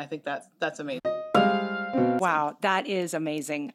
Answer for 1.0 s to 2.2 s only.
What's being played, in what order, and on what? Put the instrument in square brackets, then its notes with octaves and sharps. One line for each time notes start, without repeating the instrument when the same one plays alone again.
[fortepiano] D#5
[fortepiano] G3 G#3 D#5 [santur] F5
[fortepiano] B2 C4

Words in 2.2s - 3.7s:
wow that is amazing